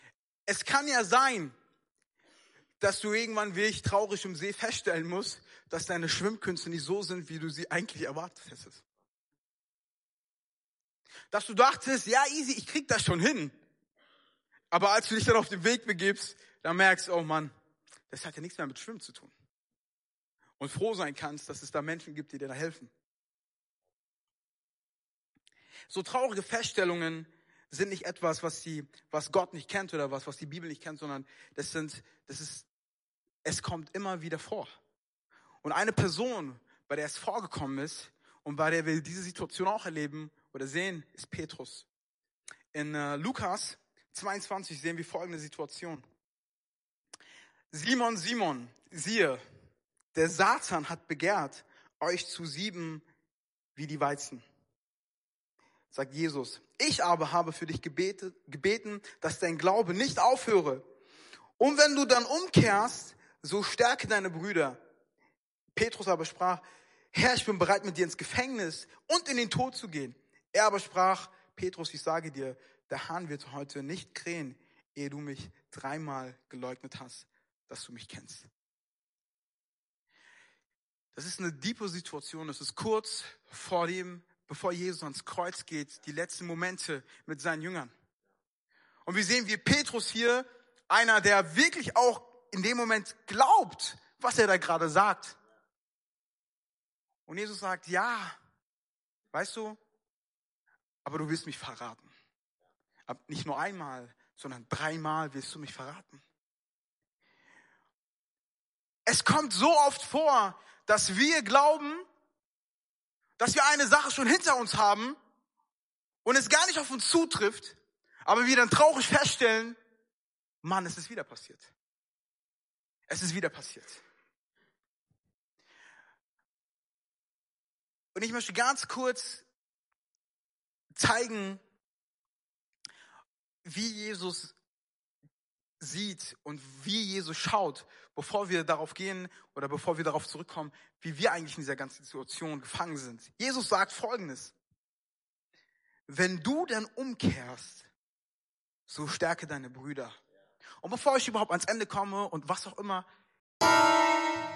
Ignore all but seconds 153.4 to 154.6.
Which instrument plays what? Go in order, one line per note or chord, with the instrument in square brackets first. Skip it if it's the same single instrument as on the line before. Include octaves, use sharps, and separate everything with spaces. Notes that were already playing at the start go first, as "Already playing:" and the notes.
[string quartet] D#4 E5 [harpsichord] E4 D5 [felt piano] A5 B5 F6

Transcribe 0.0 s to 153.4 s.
Es kann ja sein, dass du irgendwann wie ich traurig im See feststellen musst, dass deine Schwimmkünste nicht so sind, wie du sie eigentlich erwartet hättest. Dass du dachtest, ja easy, ich krieg das schon hin. Aber als du dich dann auf den Weg begibst, dann merkst, du, oh Mann, das hat ja nichts mehr mit Schwimmen zu tun. Und froh sein kannst, dass es da Menschen gibt, die dir da helfen. So traurige Feststellungen sind nicht etwas, was die, was Gott nicht kennt oder was, was die Bibel nicht kennt, sondern das sind, das ist es kommt immer wieder vor. Und eine Person, bei der es vorgekommen ist und bei der wir diese Situation auch erleben oder sehen, ist Petrus. In äh, Lukas 22 sehen wir folgende Situation. Simon, Simon, siehe, der Satan hat begehrt, euch zu sieben wie die Weizen. Sagt Jesus. Ich aber habe für dich gebetet, gebeten, dass dein Glaube nicht aufhöre. Und wenn du dann umkehrst, so stärke deine Brüder. Petrus aber sprach, Herr, ich bin bereit, mit dir ins Gefängnis und in den Tod zu gehen. Er aber sprach, Petrus, ich sage dir, der Hahn wird heute nicht krähen, ehe du mich dreimal geleugnet hast, dass du mich kennst. Das ist eine diepe Situation. Das ist kurz vor dem, bevor Jesus ans Kreuz geht, die letzten Momente mit seinen Jüngern. Und wir sehen, wie Petrus hier, einer, der wirklich auch in dem Moment glaubt, was er da gerade sagt. Und Jesus sagt, ja, weißt du, aber du wirst mich verraten. Aber nicht nur einmal, sondern dreimal wirst du mich verraten. Es kommt so oft vor, dass wir glauben, dass wir eine Sache schon hinter uns haben und es gar nicht auf uns zutrifft, aber wir dann traurig feststellen, Mann, es ist wieder passiert. Es ist wieder passiert. Und ich möchte ganz kurz zeigen, wie Jesus sieht und wie Jesus schaut, bevor wir darauf gehen oder bevor wir darauf zurückkommen, wie wir eigentlich in dieser ganzen Situation gefangen sind. Jesus sagt Folgendes. Wenn du dann umkehrst, so stärke deine Brüder. Und bevor ich überhaupt ans Ende komme und was auch immer,